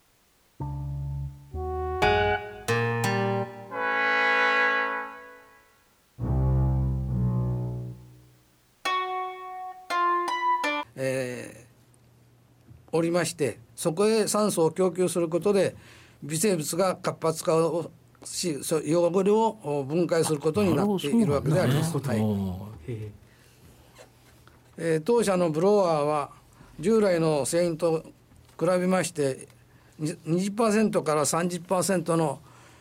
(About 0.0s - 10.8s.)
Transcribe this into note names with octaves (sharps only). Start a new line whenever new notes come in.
C#2 C#3 D4
D#2 F#4
A1 F#2 G#3 F#5
A#2
G3
A3 C#4 B4
C2
B1
F#4
F4
B5
D4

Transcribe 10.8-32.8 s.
えーおりましてそこへ酸素を供給することで微生物が活発化をし汚れを分解することになっているわけであります。えー当社のブロワーは従来の製品と比べまして に20%から30%の